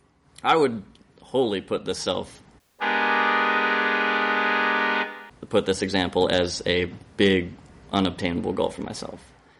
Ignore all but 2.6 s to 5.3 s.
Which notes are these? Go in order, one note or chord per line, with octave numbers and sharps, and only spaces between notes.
G#3 B3 D4 G4 G#4 A#4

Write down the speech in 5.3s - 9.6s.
put this example as a big unobtainable goal for myself.